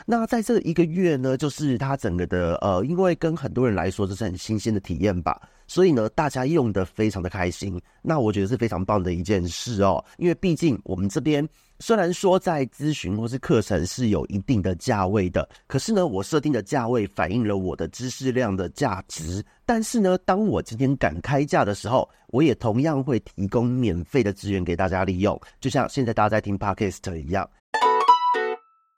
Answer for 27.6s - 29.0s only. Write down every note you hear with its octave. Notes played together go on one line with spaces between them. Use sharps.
A5
B3 F#4 A4 F#5 B5
C#6
B5 E6
B3 F#4 A4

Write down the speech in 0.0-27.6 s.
那在这一个月呢，就是它整个的呃，因为跟很多人来说这是很新鲜的体验吧，所以呢，大家用的非常的开心。那我觉得是非常棒的一件事哦，因为毕竟我们这边。虽然说在咨询或是课程是有一定的价位的，可是呢，我设定的价位反映了我的知识量的价值。但是呢，当我今天敢开价的时候，我也同样会提供免费的资源给大家利用，就像现在大家在听 Podcast 一样。